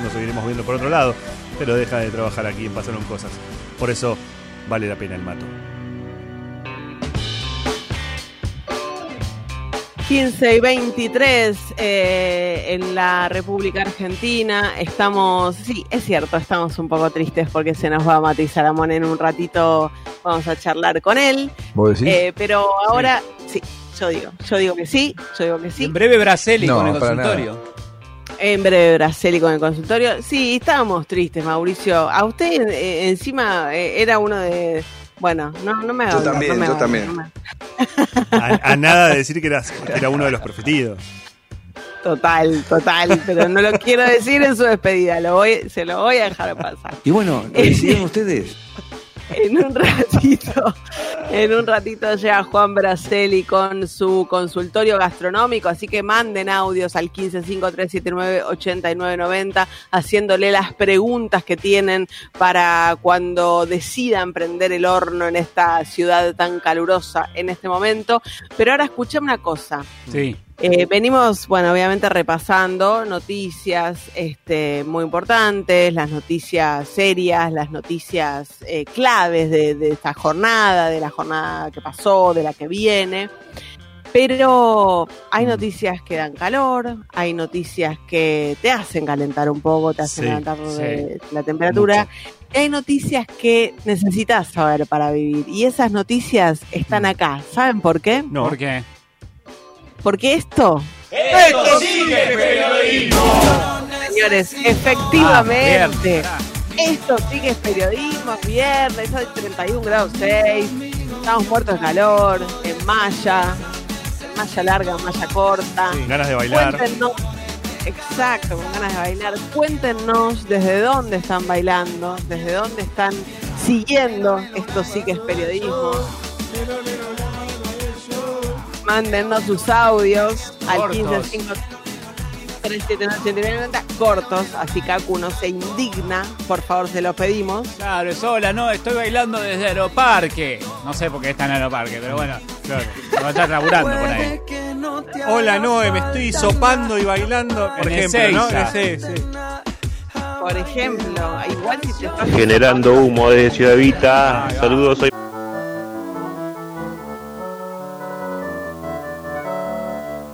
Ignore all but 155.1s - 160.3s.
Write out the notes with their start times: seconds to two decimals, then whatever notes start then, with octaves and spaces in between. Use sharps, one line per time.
155.11 A2 F#4
155.32 A2 A4
155.52 E3 D5
155.74 A2
155.93 F#2 E4
156.04 E4
156.14 E3 A4
156.24 F#4
156.35 E3 E4
156.55 E3 A4
156.76 D2 B4
156.86 B4
156.96 D2 A4
157.07 A4
157.17 D2
157.37 F#3
157.58 F#3
157.79 D3
157.99 F#3 B4
158.10 B4
158.20 F#2 B4
158.31 B4
158.41 E2 D5
158.62 E2
158.82 D3 E5
159.03 E2 D5
159.23 D3 D5
159.35 F#5
159.44 F#3 E5
159.64 D2
159.86 D3
160.06 D2